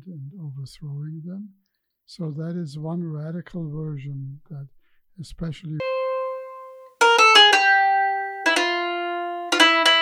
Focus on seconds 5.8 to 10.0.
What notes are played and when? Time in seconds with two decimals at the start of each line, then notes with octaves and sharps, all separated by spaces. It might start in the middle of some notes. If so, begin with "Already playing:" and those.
Already playing: C5
7.01 A#4
7.18 A4
7.35 G#4
7.53 G4
8.46 E4
8.56 F4
9.52 F4
9.60 E4
9.86 E4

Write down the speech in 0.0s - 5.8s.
and overthrowing them. So that is one radical version that especially